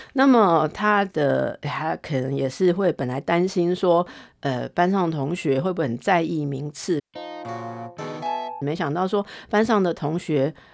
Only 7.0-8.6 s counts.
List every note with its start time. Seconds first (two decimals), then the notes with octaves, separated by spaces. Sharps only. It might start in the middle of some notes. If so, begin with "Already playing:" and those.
7.15 F3 D#4
7.45 A#2 C#3 F#4
7.98 B2 D#3 G#3 D4 D#4 A4
8.22 B3 E5 G#5 A5